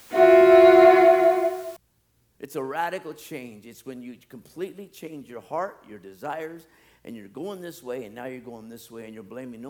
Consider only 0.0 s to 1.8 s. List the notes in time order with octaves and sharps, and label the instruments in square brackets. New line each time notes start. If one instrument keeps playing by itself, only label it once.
[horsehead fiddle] F4 F#4 [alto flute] E5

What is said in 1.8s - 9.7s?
It's a radical change. It's when you completely change your heart, your desires, and you're going this way, and now you're going this way, and you're blaming no